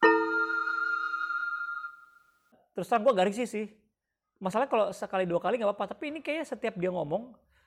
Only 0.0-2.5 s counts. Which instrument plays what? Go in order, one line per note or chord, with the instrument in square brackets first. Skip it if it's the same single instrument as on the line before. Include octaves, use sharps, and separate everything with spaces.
[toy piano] E4 A4 A#5 [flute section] D#6 F6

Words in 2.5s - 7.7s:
terus terang gue gak risih sih. Masalah kalau sekali dua kali nggak apa-apa, tapi ini kayaknya setiap dia ngomong,